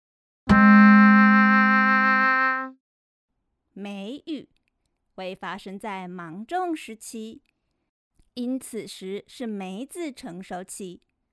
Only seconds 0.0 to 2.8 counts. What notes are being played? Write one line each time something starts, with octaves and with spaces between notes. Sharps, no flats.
G#3 C4